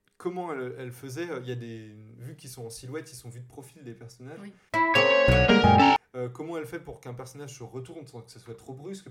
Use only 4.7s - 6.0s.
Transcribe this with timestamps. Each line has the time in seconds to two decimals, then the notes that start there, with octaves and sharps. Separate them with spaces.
4.74 E4 B6
4.95 C#3 A#3 C4 C#5
5.28 B1 B2 D3
5.49 G3 G#3 A#3 A#4
5.64 F#2 A#2 G#3 G5 G#5
5.80 C#4 A4 A#5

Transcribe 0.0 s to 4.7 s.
comment elle, elle faisait Il y a des, vu qu'ils sont en silhouette, ils sont vus de profil des personnages. Oui.